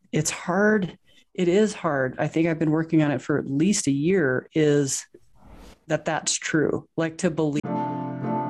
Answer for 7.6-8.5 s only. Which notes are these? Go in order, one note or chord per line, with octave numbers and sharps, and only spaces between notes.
C3 F3 A3 D4
C3 F3 A3 D4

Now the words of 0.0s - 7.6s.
it's hard. It is hard. I think i've been working on it for at least a year is that that's true. Like to believe